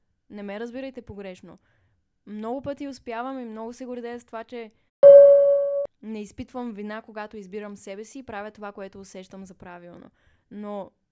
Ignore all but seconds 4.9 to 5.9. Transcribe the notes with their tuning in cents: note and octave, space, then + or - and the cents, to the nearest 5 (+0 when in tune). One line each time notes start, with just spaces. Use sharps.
C#5 +30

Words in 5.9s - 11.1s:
не изпитвам вина, когато избирам себе си и правя това, което усещам за правилно. Но